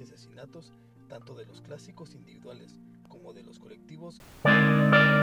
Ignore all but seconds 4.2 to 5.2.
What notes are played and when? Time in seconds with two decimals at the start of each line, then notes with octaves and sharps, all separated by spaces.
4.45 D3 G#3 C4 D#4 A#4 D5
4.92 A#4 D5